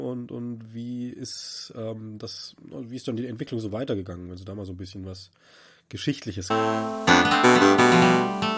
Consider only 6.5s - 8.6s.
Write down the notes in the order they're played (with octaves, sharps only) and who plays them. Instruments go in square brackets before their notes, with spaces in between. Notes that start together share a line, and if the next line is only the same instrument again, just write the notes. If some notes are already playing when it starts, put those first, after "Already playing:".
Already playing: [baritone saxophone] A2 [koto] A3 C4
[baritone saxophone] F2 [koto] B3 D4
[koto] B3
A3 C4
[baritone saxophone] B2
[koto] G3 B3
[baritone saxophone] G2
[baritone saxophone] B2 [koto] G3
[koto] F3
G3
A3